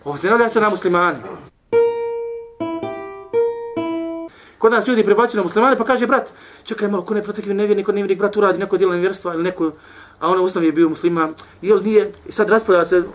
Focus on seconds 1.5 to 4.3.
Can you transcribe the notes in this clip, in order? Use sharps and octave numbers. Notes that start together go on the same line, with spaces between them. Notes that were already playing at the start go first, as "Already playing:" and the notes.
A#4
E4
G4
A#4
E4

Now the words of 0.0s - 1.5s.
Ovo se ne odljača na muslimane.